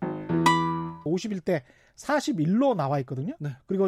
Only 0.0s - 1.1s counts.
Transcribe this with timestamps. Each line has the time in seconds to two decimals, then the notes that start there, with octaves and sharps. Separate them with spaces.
0.02 G#1
0.29 E2 E3
0.46 B5 D6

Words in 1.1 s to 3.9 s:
51대 41로 나와 있거든요. 네. 그리고